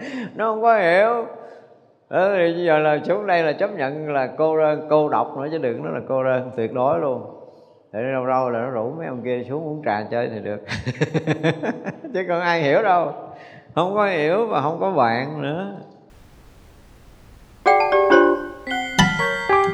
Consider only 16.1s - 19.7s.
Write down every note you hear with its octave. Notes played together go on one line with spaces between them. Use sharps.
F#4 G#4 D5 F#5 G5
A5
G4 D5
D4 F4 G4 C5 C#5 C6
C4 F#5 B6 C7 G7
A5 B5 F6 B6
A#4 C#5 G6 B6
G4 G#5 D6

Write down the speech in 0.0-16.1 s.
Nó không có hiểu. Đó, thì bây giờ là xuống đây là chấp nhận là cô đơn cô độc nữa chứ đừng nói là cô đơn tuyệt đối luôn. Thì đâu đâu là nó rủ mấy ông kia xuống uống trà chơi thì được. Chứ còn ai hiểu đâu. Không có hiểu và không có bạn nữa.